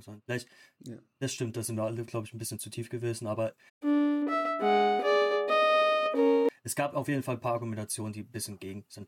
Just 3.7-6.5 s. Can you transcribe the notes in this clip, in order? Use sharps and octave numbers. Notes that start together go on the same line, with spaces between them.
D4
E5
G#3 F#5
G#4 D5
D#5
C#4 A#4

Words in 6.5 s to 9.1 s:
es gab auf jeden Fall ein paar Argumentationen, die ein bisschen gegen St.